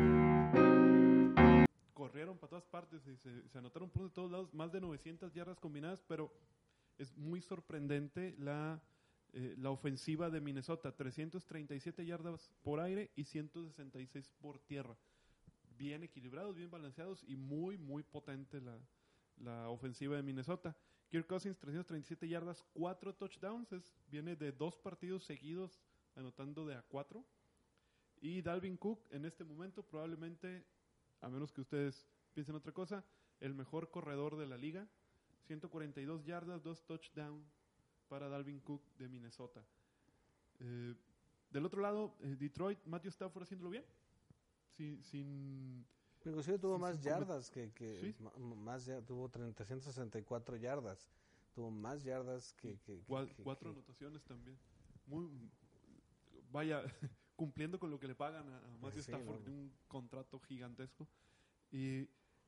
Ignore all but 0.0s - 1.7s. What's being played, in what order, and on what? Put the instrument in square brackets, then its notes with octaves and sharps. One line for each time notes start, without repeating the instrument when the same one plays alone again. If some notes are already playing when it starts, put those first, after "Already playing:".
Already playing: [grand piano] D#2 D#3 F#3
C3 F#3 C4 D#4
D#2 D#3 F#3 C4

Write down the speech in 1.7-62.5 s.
corrieron para todas partes y se, se anotaron puntos de todos lados, más de 900 yardas combinadas, pero es muy sorprendente la, eh, la ofensiva de Minnesota, 337 yardas por aire y 166 por tierra. Bien equilibrados, bien balanceados y muy, muy potente la, la ofensiva de Minnesota. Kirk Cousins, 337 yardas, 4 touchdowns. Es, viene de dos partidos seguidos anotando de a 4. Y Dalvin Cook, en este momento, probablemente, a menos que ustedes piensen otra cosa, el mejor corredor de la liga. 142 yardas, 2 touchdowns para Dalvin Cook de Minnesota. Eh, del otro lado, eh, Detroit, Matthew Stafford haciéndolo bien. Sin, sin Inclusive tuvo más yardas que, que Sí. más ya- tuvo 364 yardas. Tuvo más yardas que, que- que- Cua- que- cuatro anotaciones también. Muy, vaya, cumpliendo con lo que le pagan a, a Matthew Sí, Stafford, no. de un contrato gigantesco. Y